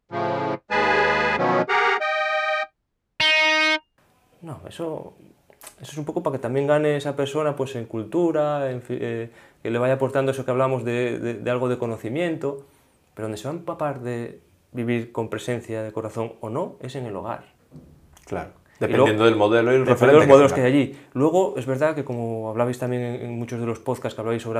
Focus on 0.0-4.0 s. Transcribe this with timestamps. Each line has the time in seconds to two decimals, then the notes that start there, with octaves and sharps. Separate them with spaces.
0.11 A2 C#3 F3
0.71 D#2 G#3 G#4 B4 G#5 A5
1.38 B2 D#3 F3 F#3 B3 C#4
1.69 G4 G#4 A#4 F#5 A#5
2.01 D#5 G5
3.21 D#4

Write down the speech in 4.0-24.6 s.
No, eso, eso es un poco para que también gane esa persona pues en cultura, en eh, que le vaya aportando eso que hablamos de, de- de algo de conocimiento, pero donde se va a empapar de vivir con presencia de corazón o no es en el hogar. claro dependiendo luego- del modelo y el referente de los modelos que hay allí. Luego, es verdad que como hablabais también en, muchos de los podcasts que hablabais sobre